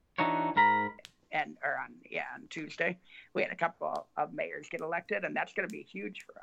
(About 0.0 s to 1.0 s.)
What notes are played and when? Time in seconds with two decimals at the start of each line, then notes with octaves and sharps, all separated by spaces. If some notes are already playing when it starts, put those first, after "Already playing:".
0.18 E3 D4 D#4 F#4 C#5
0.56 G#2 A#4 A#5 B5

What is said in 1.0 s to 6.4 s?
and or on yeah on Tuesday we had a couple of mayors get elected and that's going to be huge for